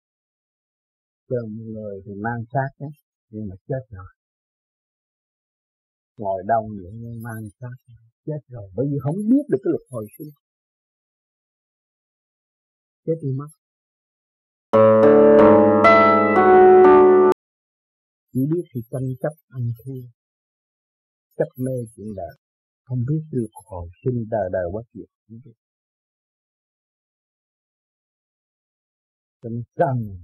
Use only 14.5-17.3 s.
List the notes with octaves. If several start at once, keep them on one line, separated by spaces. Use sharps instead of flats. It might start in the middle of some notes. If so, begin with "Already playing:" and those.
A2
D3
G#2
E5
F#4
D4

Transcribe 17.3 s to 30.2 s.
Chỉ biết sự tranh chấp ăn thua. Chấp mê chuyện đời. Không biết được hồi sinh đời đời bất diệt. Không biết. Cho nên cần